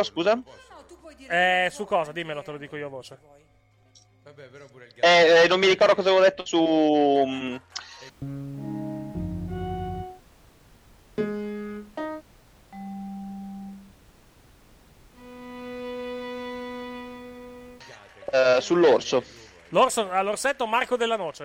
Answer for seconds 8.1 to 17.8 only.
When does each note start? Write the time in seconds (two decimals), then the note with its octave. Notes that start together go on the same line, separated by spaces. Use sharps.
8.22 C#3
8.56 G#3 D#4
9.15 G1 F2 F3 D#4
9.49 F#4 F#5
11.18 G#3
11.97 D#4
12.73 G3
15.19 B3 B4